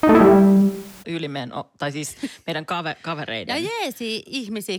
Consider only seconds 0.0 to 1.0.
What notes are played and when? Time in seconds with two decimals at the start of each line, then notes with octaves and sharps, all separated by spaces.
0.03 D#4
0.09 A3
0.15 E4
0.21 G3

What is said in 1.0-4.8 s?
yli meidän, tai siis meidän kave, kavereiden. Ja jeesi ihmisiä,